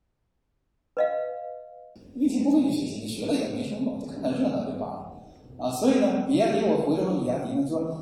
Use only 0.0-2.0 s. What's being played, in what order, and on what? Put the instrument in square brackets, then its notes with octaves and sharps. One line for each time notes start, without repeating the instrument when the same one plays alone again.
[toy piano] B4 D#5 F5